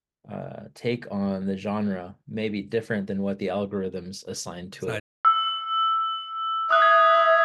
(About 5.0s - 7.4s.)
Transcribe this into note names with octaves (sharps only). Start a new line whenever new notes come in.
E6
E5 D#6 F#6
G#6